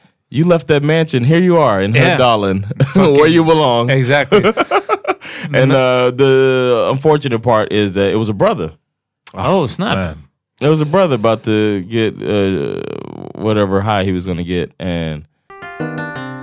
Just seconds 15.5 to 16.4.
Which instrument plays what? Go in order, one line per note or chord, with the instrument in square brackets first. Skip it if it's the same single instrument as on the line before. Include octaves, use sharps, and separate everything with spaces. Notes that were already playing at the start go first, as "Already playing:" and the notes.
Already playing: [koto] G4
F4
[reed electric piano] D#3 B3 [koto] D4
[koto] D4
[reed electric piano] C3 [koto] C4